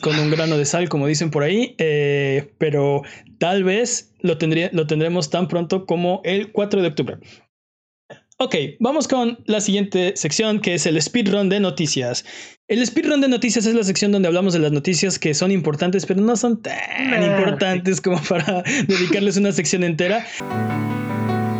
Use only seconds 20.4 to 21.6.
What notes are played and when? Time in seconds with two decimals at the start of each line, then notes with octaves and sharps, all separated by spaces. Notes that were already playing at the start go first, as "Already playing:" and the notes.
Already playing: D3 G3 B3
20.50 A2 F#4
20.70 D3
20.90 B3
21.09 A2 G3
21.29 F#4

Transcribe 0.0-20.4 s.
con un grano de sal, como dicen por ahí, eh, pero tal vez lo, tendría, lo tendremos tan pronto como el 4 de octubre. Ok, vamos con la siguiente sección que es el speedrun de noticias. El speedrun de noticias es la sección donde hablamos de las noticias que son importantes, pero no son tan importantes como para dedicarles una sección entera.